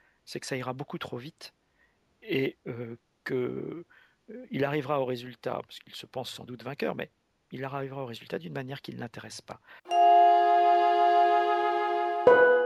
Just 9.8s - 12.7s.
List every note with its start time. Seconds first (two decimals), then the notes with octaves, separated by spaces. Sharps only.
9.91 F4 G#4 F5
12.27 B4